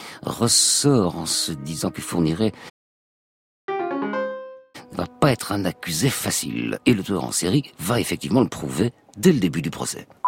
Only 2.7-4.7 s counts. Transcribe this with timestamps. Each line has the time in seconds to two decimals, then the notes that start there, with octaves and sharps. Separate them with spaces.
3.68 G4
3.79 F4
3.91 C#4
4.02 G#3
4.13 C5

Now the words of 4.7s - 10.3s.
ne va pas être un accusé facile. Et le tueur en série va effectivement le prouver dès le début du procès.